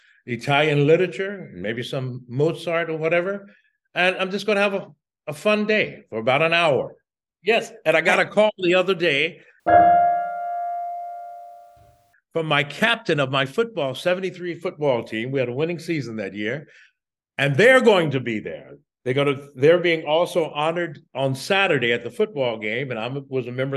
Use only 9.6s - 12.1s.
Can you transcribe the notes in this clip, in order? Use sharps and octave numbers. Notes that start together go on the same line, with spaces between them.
D5 D#5 F5 F6 G#6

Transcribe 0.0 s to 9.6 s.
Italian literature, maybe some Mozart or whatever. And I'm just going to have a, a fun day for about an hour. Yes. And I got a call the other day